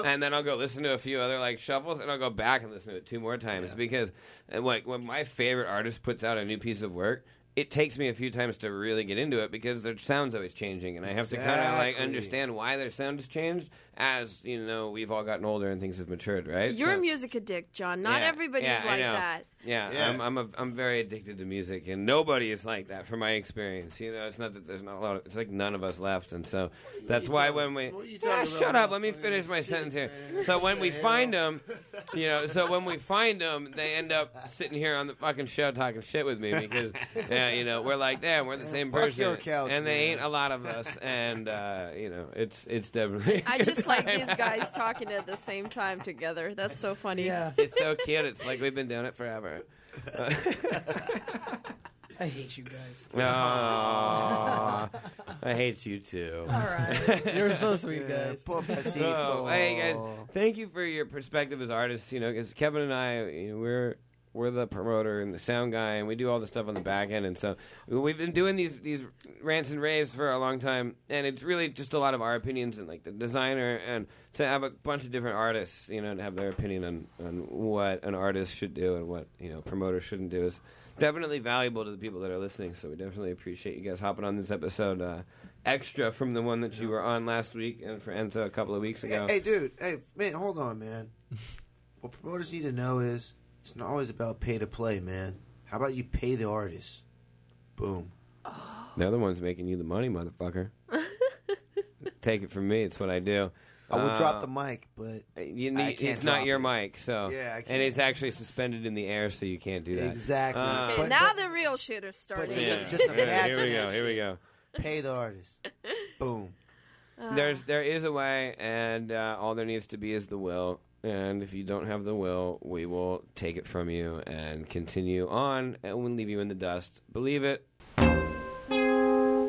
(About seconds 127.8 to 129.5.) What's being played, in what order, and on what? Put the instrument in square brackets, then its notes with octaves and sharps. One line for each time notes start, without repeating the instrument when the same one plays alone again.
[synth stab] A1 D#2 [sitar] C5 D5
[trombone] C4 [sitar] G#4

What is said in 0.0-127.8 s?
and then I'll go listen to a few other like shuffles, and I'll go back and listen to it two more times because and, like when my favorite artist puts out a new piece of work. It takes me a few times to really get into it because their sound's always changing, and I have to kind of like Exactly. understand why their sound has changed as you know we've all gotten older and things have matured, right? You're So- a music addict, John. Not Yeah, everybody's yeah, like that. Yeah, Yeah. I'm I'm, a, I'm very addicted to music, and nobody is like that from my experience. You know, it's not that there's not a lot. Of, it's like none of us left, and so that's why when we what are you Ah, shut about? up, let me finish my sentence here. So when we find them, you know, so when we find them, they end up sitting here on the fucking show talking shit with me because, yeah, you know, we're like, damn, we're the same person, couch, and they man. ain't a lot of us, and uh, you know, it's it's definitely. I just like these guys talking at the same time together. That's so funny. Yeah, It's so cute. It's like we've been doing it forever. I hate you guys. Aw, I hate you too. All right. You're so sweet, guys. pobrecito. Oh, hey guys, thank you for your perspective as artists. You know, because Kevin and I, you know, we're we're the promoter and the sound guy, and we do all the stuff on the back end. And so we've been doing these these rants and raves for a long time, and it's really just a lot of our opinions and like the designer, and to have a bunch of different artists, you know, to have their opinion on on what an artist should do and what you know promoters shouldn't do is definitely valuable to the people that are listening. So we definitely appreciate you guys hopping on this episode. Uh, extra from the one that you were on last week and for Enzo a couple of weeks ago. Hey, hey, dude. Hey, man, hold on, man. what promoters need to know is it's not always about pay to play, man. How about you pay the artist? Boom. They're the ones making you the money, motherfucker. Take it from me. It's what I do. I will Uh, drop the mic, but You I need, can't it's not drop your it. mic, so Yeah, I and can't. it's actually suspended in the air, so you can't do that. exactly. Uh, Okay, But- now but the real shit is starting. just- Yeah. just Yeah, imagine Here we that go. Here we go. pay the artist. Boom. There's there is a way, and uh, all there needs to be is the will. And if you don't have the will, we will take it from you and continue on, and we'll leave you in the dust. Believe it.